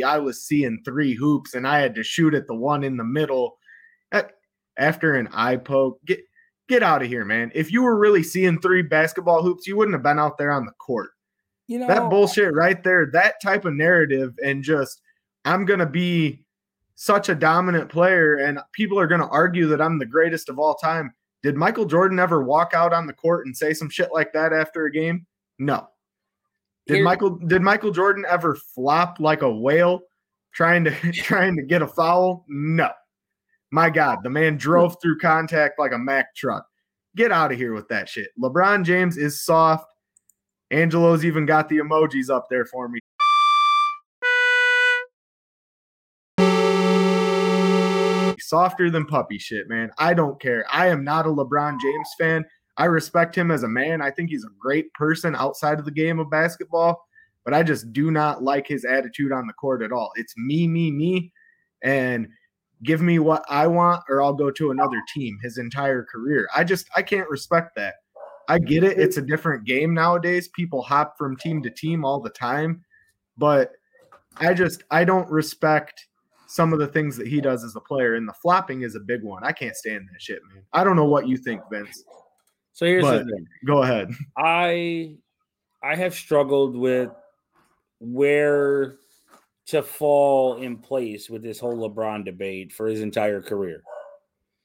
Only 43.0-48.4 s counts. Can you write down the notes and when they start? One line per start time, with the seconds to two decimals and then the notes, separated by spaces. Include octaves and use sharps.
43.21 D6
44.23 B4
46.38 F#3 G4 A4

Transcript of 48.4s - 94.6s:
Softer than puppy shit, man. I don't care. I am not a LeBron James fan. I respect him as a man. I think he's a great person outside of the game of basketball, but I just do not like his attitude on the court at all. It's me, me, me, and give me what I want or I'll go to another team his entire career. I just I can't respect that. I get it. It's a different game nowadays. People hop from team to team all the time, but I just I don't respect some of the things that he does as a player, and the flopping is a big one. I can't stand that shit, man. I don't know what you think, Vince. So here's But- the thing. Go ahead. I I have struggled with where to fall in place with this whole LeBron debate for his entire career.